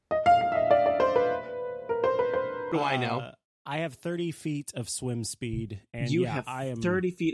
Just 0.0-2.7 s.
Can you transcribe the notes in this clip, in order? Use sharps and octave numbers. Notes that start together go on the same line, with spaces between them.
D#5
F5
F5
E5
D#5
D5
D5
C5
B4
A#4
C5
B4
C5